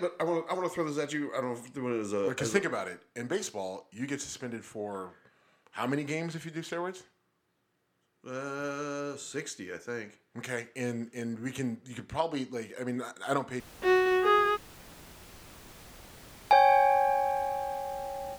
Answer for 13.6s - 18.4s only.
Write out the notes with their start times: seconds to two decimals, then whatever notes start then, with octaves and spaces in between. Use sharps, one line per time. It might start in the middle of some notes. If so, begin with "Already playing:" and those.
13.84 F#4
14.23 G#4
16.51 C#5 G5 G#5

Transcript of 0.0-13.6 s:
But I want. to I want to throw this at you. I don't know if it as a. Because think about it. In baseball, you get suspended for how many games if you do steroids? uh, sixty, I think. Okay, and and we can you could probably like I mean I- I don't pay